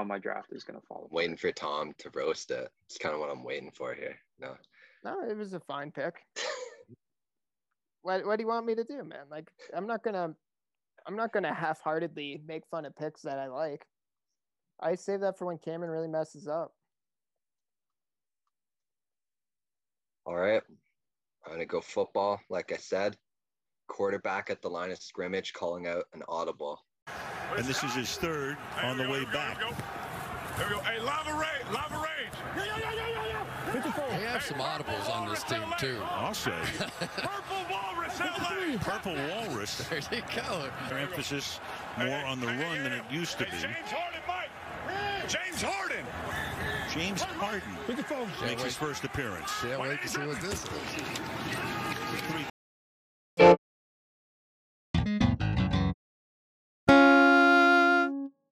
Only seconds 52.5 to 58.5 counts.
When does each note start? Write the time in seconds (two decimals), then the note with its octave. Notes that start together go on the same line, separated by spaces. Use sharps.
53.40 F3 D4 A4 A#4
54.94 A#1 E2
55.06 G#3
55.20 C2 F2 A2 B3
55.40 G#1 G#2
55.56 B1 F#2 A2
55.71 C#2 F#2 E3
56.89 C#4 F4